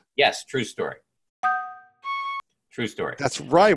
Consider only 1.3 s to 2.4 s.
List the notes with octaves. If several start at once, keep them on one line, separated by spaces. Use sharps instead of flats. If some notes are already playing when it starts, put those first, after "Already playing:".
F#5 D#6 G6
C#6